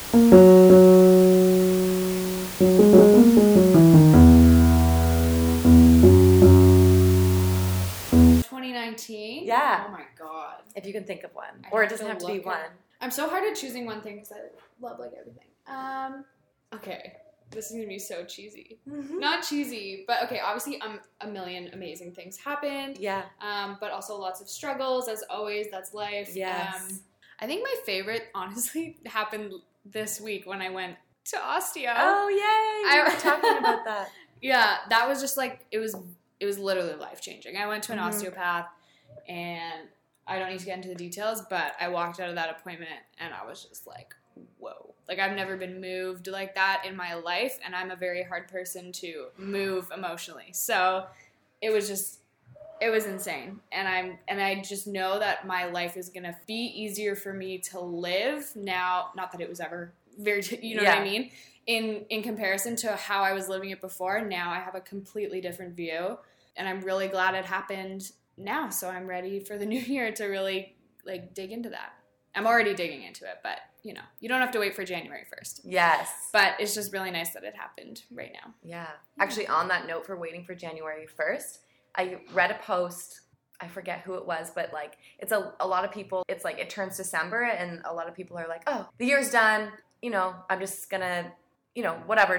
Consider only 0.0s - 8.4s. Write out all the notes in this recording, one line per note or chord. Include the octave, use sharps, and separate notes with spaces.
A#3
F#3
F#3
F#3
G#3
F#3
G#3
B3
A#3
G#3
F#3
E3
D#3
E2
E2
F#2
F#2
E2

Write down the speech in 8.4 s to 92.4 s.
2019. Yeah. Oh my god. If you can think of one, I or it doesn't to have to be look one. I'm so hard at choosing one thing because I love like everything. Um. Okay. This is gonna be so cheesy. Not cheesy, but okay. Obviously, um, a million amazing things happened. Yeah, um, but also lots of struggles as always. That's life. Yes. Um, I think my favorite, honestly, happened this week when I went to Ostia. Oh yay! I- was talking about that. Yeah, that was just like it was. It was literally life changing. I went to an Mhm. osteopath, and I don't need to get into the details, but I walked out of that appointment and I was just like, whoa. Like I've never been moved like that in my life, and I'm a very hard person to move emotionally. So it was just it was insane. And I'm and I just know that my life is gonna be easier for me to live now. Not that it was ever very you know what I mean? In in comparison to how I was living it before, now I have a completely different view. And I'm really glad it happened now. So I'm ready for the new year to really like dig into that. I'm already digging into it, but you know, you don't have to wait for January 1st. Yes. But it's just really nice that it happened right now. Yeah. Actually, on that note, for waiting for January 1st, I read a post. I forget who it was, but like it's a, a lot of people, it's like it turns December and a lot of people are like, oh, the year's done. You know, I'm just gonna, you know, whatever,